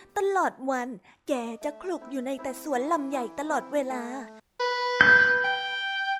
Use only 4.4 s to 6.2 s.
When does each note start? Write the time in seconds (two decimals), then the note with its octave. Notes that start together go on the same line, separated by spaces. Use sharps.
4.60 B4
5.01 G6
5.44 G5